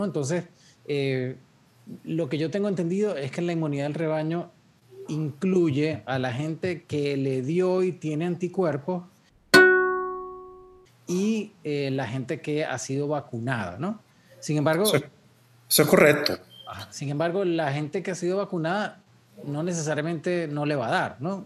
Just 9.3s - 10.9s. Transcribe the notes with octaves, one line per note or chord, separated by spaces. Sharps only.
F#4